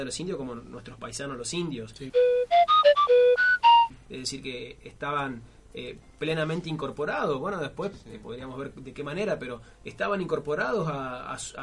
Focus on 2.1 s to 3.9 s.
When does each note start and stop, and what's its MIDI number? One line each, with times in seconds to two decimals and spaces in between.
2.14 2.43 71
2.51 2.63 77
2.68 2.81 87
2.84 2.91 74
2.96 3.06 86
3.08 3.34 71
3.37 3.55 90
3.63 3.82 82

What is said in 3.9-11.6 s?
Es decir, que estaban eh, plenamente incorporados. Bueno, después eh, podríamos ver de qué manera, pero estaban incorporados a, a su- a